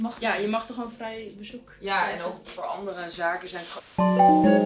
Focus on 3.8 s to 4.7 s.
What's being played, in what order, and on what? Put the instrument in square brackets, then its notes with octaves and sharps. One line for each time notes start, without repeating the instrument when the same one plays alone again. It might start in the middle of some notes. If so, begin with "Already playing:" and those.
[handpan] F#3 [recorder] D5 [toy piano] A5 C6
[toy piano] B4 G5
[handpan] D#4
[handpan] G#3 [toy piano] E4 C5 [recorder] C#5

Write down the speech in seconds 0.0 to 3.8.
ja, je mag toch gewoon vrij bezoek Ja, en ook voor andere zaken zijn toch